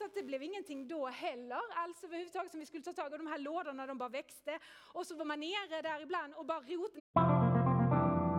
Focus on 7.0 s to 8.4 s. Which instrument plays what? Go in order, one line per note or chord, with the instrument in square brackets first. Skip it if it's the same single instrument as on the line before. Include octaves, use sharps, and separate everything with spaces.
[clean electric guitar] F2 C3 F3 E4
D4
A#3
A#3
C4
A#3
F2 E3 G3 D4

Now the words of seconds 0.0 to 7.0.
att det blev ingenting då heller alls överhuvudtaget som vi skulle ta tag i. De här lådorna de bara växte. Och så var man nere där ibland och bara rotade,